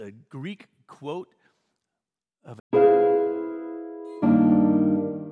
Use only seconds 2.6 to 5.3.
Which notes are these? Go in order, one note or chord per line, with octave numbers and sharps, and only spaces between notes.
E4 G#4 B4 C5 F5
G2 D#3 A#3 D4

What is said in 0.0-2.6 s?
a Greek quote of